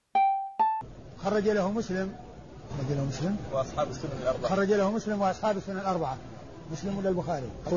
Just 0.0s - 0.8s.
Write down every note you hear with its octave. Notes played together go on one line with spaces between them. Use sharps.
G5
A5